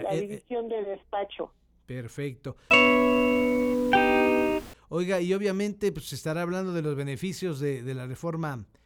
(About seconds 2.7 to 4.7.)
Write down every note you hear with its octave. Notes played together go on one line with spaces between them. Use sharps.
B3 D4 B4 C#5 E5
D#4 G4 G5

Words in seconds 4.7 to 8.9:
Oiga, y obviamente pues se estará hablando de los beneficios de, de la reforma